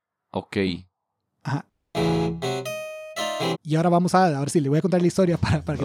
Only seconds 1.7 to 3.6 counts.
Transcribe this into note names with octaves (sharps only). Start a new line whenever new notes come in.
A1 D2 C#3 E3 F#3
C3 F#3 F#4
D#5
D#4 F4 D5 E5
D3 E3 F#3 G3 C4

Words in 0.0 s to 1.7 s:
Ok. Ajá.